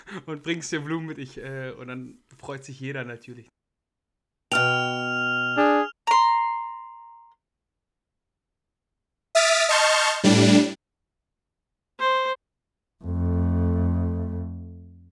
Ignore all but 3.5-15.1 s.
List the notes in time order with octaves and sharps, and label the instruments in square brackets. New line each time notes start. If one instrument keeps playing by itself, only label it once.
[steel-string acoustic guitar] B2 G5 [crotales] F6 F7
[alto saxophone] D4 [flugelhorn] G#4
[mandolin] A#5 C6
[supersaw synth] E5 D#6 F6 A6 B6 D7
D#5 A5 C6 C#6 F6 G6
A2 G3 D4
[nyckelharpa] C5
[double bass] F2 A3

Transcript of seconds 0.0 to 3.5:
und bringst dir Blumen mit. Ich, äh, und dann freut sich jeder natürlich.